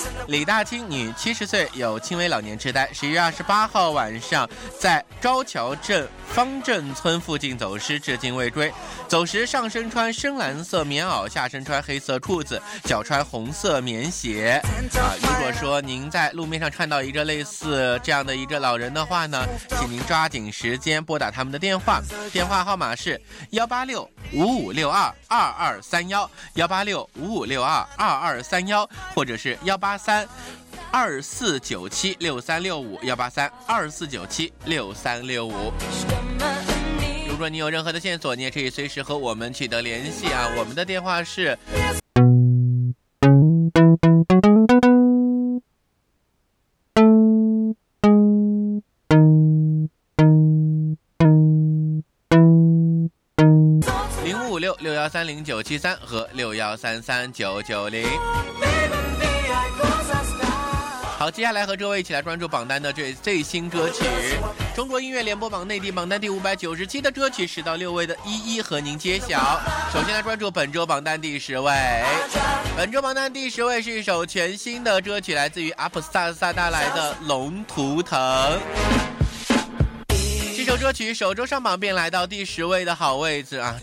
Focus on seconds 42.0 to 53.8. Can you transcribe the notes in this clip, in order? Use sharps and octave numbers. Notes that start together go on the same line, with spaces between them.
B2
C#3
D#3
E3
E3
E3
F#3
G#3
A3
B3
B3
A3
G#3
D#3
D#3
E3
D#3
E3
D#3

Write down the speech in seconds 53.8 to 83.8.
零五五六六幺三零九七三和六幺三三九九零。好，接下来和各位一起来关注榜单的这最新歌曲，中国音乐联播榜内地榜单第五百九十七的歌曲，十到六位的一一和您揭晓。首先来关注本周榜单第十位，本周榜单第十位是一首全新的歌曲，来自于阿普萨萨带来的《龙图腾》。这首歌曲首周上榜便来到第十位的好位置啊！